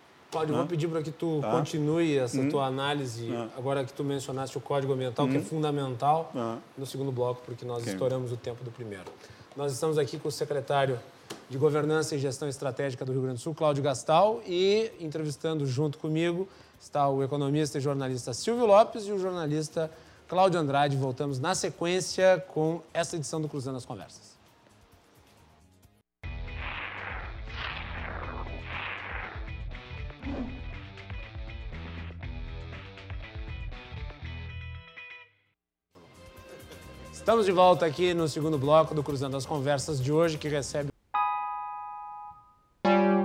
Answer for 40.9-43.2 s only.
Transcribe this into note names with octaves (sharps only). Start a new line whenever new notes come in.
G#5 B5 D#6
G3 F4 C#5 G#5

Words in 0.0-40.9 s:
Cláudio, vou pedir para que tu tá. continue essa hum. tua análise, ah. agora que tu mencionaste o código ambiental, hum. que é hum. fundamental, ah. no segundo bloco, porque nós okay. estouramos o tempo do primeiro. Nós estamos aqui com o secretário de Governança e Gestão Estratégica do Rio Grande do Sul, Cláudio Gastal, e entrevistando junto comigo está o economista e jornalista Silvio Lopes e o jornalista Cláudio Andrade. Voltamos na sequência com essa edição do Cruzando as Conversas. Estamos de volta aqui no segundo bloco do Cruzando as Conversas de hoje, que recebe